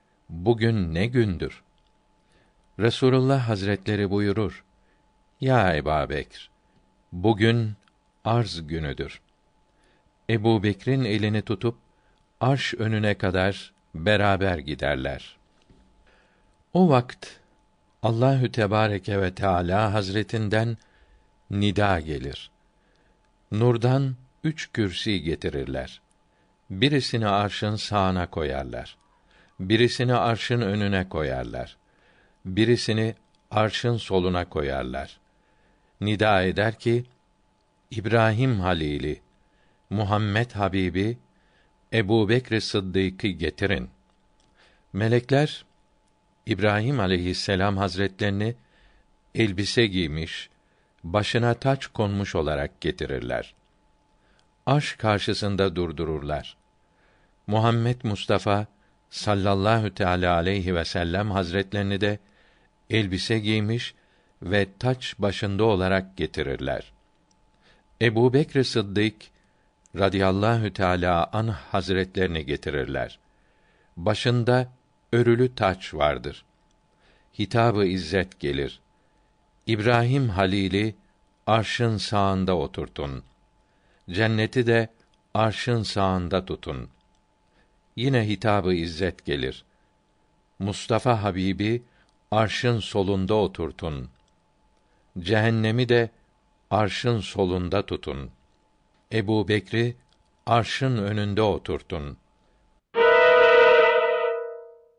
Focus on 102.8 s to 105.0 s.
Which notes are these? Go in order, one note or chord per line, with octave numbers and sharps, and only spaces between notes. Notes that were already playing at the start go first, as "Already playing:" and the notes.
A#4 B4 D#5 E5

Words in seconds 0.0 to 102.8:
bugün ne gündür? Resulullah Hazretleri buyurur: Ya Ebu Bekr, bugün arz günüdür. Ebu Bekr'in elini tutup arş önüne kadar beraber giderler. O vakt Allahü Tebareke ve Teala Hazretinden nida gelir. Nurdan üç kürsi getirirler. Birisini arşın sağına koyarlar. Birisini arşın önüne koyarlar. Birisini arşın soluna koyarlar. Nida eder ki, İbrahim Halili, Muhammed Habibi, Ebu Bekr Sıddık'ı getirin. Melekler İbrahim aleyhisselam hazretlerini elbise giymiş, başına taç konmuş olarak getirirler. Aş karşısında durdururlar. Muhammed Mustafa sallallahu teala aleyhi ve sellem hazretlerini de elbise giymiş ve taç başında olarak getirirler. Ebu Bekr Sıddık radıyallahu teala anh hazretlerini getirirler. Başında örülü taç vardır. Hitabı izzet gelir. İbrahim Halili arşın sağında oturtun. Cenneti de arşın sağında tutun. Yine hitabı izzet gelir. Mustafa Habibi arşın solunda oturtun. Cehennemi de arşın solunda tutun. Ebu Bekri arşın önünde oturtun.